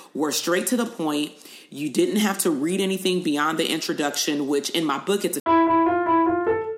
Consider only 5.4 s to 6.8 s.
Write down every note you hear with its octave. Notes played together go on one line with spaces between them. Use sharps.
E4
E4
F4
E4
F4
A4